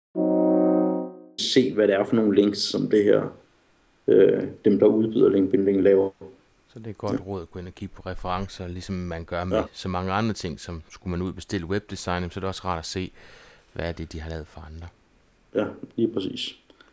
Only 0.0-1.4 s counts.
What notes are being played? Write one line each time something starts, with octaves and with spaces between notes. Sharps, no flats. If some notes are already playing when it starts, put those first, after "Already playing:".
F#3 C4 D#4